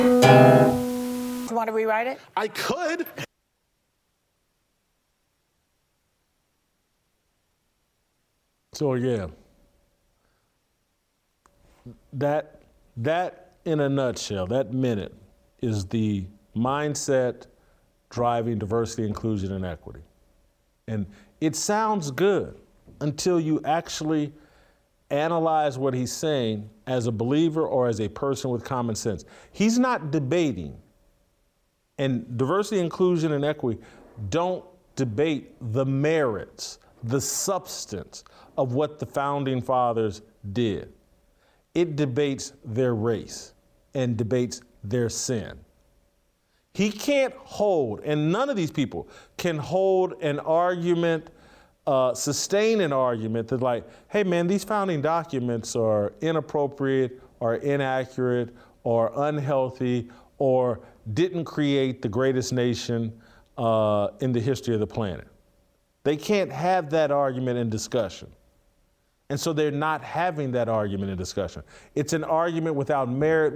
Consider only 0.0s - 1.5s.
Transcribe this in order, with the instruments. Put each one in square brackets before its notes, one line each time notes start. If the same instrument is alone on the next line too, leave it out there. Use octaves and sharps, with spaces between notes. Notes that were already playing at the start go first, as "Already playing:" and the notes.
Already playing: [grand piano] B3
[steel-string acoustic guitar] D2 C3 E3 G#3